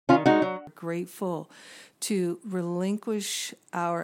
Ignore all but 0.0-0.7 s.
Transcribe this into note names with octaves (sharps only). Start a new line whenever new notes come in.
D#3 C#4 F4
G#3 D#4 F#4
F#3